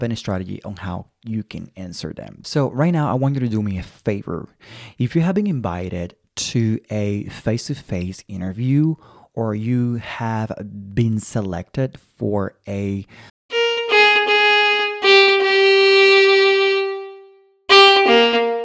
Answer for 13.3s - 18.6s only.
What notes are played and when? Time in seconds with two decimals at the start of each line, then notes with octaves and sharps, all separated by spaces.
13.51 A#4
13.89 G#4
14.28 G#4
15.03 G4
15.42 G4
17.70 G4
18.07 A#3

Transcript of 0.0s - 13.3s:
a strategy on how you can answer them. So, right now, I want you to do me a favor. If you have been invited to a face to face interview or you have been selected for a